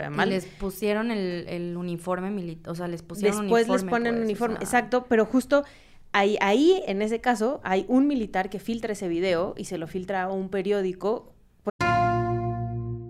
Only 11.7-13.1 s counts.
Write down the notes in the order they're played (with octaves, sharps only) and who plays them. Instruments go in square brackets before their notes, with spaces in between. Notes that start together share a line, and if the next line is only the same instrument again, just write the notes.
[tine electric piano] B1 A#2 [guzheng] F4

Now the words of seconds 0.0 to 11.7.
además... les pusieron el, uniforme militar, o sea, les pusieron Después les ponen pues, uniforme, exacto, pero justo ahí, ahí, en ese caso, hay un militar que filtra ese video y se lo filtra a un periódico,